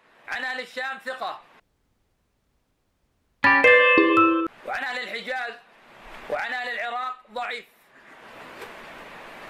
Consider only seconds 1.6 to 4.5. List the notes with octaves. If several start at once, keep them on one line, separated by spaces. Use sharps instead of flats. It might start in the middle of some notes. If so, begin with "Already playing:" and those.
C#4 G4 B5 A6
B4 C5 D5 A6 C7
E4
E6